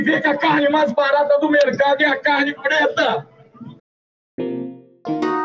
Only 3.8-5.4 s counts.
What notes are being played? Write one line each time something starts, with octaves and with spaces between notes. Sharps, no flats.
C3 F3 A#3
D#3 A#3 F4
D#4 F#4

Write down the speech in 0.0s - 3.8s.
ver que a carne mais barata do mercado é a carne preta.